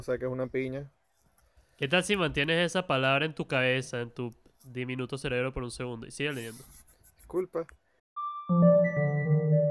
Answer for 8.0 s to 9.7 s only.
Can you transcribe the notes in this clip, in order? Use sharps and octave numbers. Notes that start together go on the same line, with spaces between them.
D6
F3
D5
B6
D3
D#3
D5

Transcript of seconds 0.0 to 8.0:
sabe qué es una piña, ¿Qué tal si mantienes esa palabra en tu cabeza, en tu diminuto cerebro por un segundo? Y sigue leyendo. disculpa.